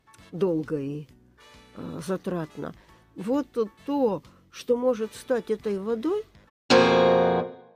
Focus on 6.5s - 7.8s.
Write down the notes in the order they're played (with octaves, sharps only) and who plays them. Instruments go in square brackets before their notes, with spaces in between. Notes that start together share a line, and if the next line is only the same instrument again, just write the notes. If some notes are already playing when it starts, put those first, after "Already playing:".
[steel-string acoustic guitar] F2 B2 F3 A#3 F#4 G#4